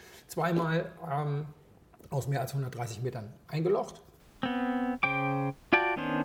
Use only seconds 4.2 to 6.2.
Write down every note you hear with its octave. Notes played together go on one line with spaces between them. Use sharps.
B3 C4
C#3 C5 G5 D6
F4 F#4 D5 G5 A5
D#3 B3 C#4 D4 C5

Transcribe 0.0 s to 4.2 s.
zweimal ähm, aus mehr als 130 Metern eingelocht.